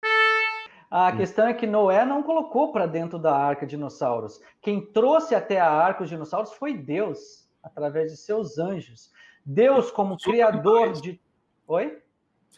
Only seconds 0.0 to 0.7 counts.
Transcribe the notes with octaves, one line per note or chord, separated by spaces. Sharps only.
A4